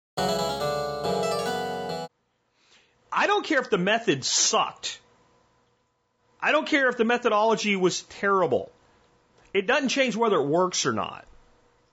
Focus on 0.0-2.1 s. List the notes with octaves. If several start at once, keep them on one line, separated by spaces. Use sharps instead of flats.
C#2 C#3 E3 F#3 F#4
E3 E4
E3 E4
C#4
D3 D4
F#2 C#3 E3
E5
D5
C#5
B3 B4
E3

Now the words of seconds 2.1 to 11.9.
I don't care if the method sucked. I don't care if the methodology was terrible. It doesn't change whether it works or not.